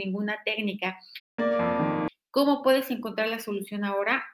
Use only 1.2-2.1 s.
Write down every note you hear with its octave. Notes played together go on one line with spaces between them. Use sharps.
A#3 D5
F2
D#3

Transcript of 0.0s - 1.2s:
ninguna técnica.